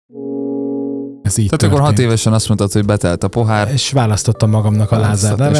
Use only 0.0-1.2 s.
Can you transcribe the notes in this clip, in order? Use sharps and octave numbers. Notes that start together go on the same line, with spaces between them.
B2 A#3 C#4 G#4